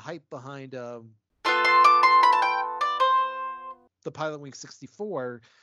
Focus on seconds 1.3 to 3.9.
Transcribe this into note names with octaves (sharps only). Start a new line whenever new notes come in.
B3 F4 A4 C6
C6
D6
C6
B5
A5
G5
D5
C5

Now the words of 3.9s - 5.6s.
the Pilotwing 64